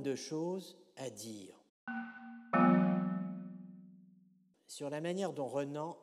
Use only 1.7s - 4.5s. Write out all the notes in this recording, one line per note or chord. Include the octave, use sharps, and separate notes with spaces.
A#3
E3 F#3 G#3 A#3 B3 F4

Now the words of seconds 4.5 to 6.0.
sur la manière dont Renan